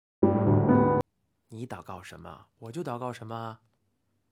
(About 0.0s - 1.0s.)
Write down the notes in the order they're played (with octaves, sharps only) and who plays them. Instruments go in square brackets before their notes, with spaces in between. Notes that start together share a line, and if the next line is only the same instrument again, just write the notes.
[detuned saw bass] G2 [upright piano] G3
[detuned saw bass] A2
[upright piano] D2 [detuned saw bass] G#2
[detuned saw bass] A2
[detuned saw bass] G#2 [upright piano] B3